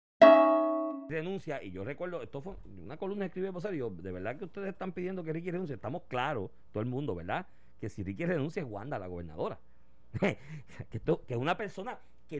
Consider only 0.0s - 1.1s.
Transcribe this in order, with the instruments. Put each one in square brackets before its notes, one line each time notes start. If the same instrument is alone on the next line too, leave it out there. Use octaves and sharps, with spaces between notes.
[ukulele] C#4 D#4 E5